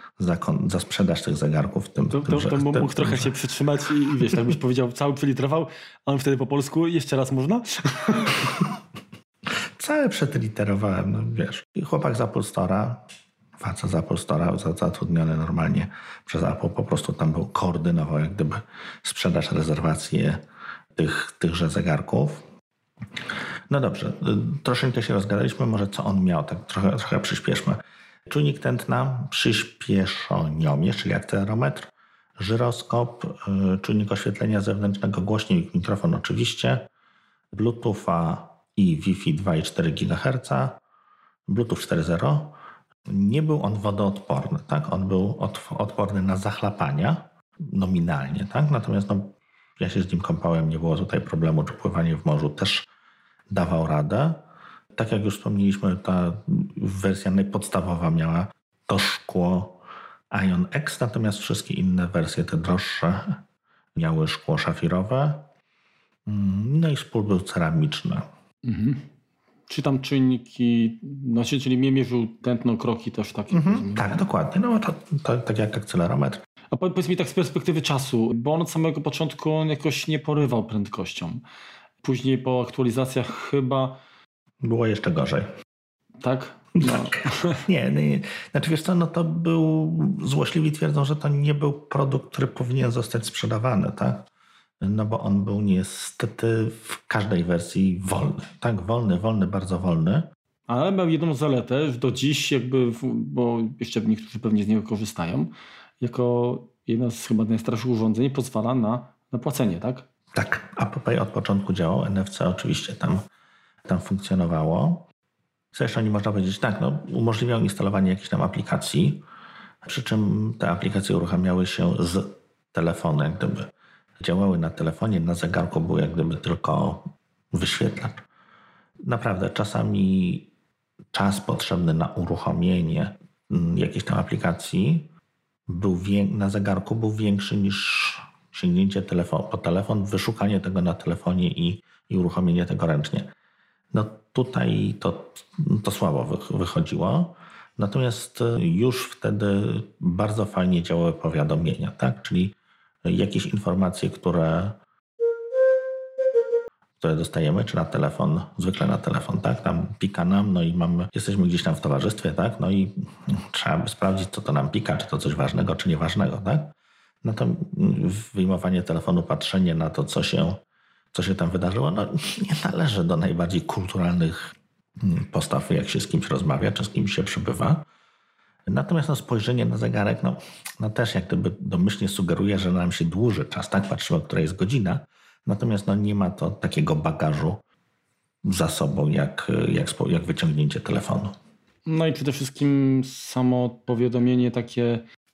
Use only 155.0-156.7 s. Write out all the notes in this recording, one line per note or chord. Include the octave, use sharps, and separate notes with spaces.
A#4
C5
C5
A#4
A#4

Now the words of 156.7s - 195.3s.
które dostajemy, czy na telefon, zwykle na telefon, tak? Tam pika nam, no i mamy, jesteśmy gdzieś tam w towarzystwie, tak? No i trzeba by sprawdzić, co to nam pika, czy to coś ważnego, czy nieważnego, tak? No to wyjmowanie telefonu, patrzenie na to, co się, co się tam wydarzyło, no nie należy do najbardziej kulturalnych postaw, jak się z kimś rozmawia, czy z kimś się przybywa. Natomiast no, spojrzenie na zegarek, no, no też jak gdyby domyślnie sugeruje, że nam się dłuży czas, tak? Patrzymy, która jest godzina, natomiast no, nie ma to takiego bagażu za sobą, jak, jak, jak wyciągnięcie telefonu. No i przede wszystkim samo powiadomienie takie,